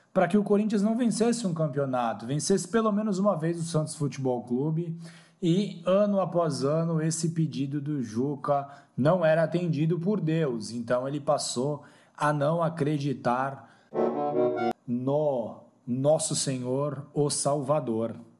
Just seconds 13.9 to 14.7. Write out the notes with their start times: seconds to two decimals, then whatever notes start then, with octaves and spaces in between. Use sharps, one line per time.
13.94 A#2 D#3 F#3 A3 C4
14.12 D3
14.31 B2 D#3
14.56 A#2 F5 F#5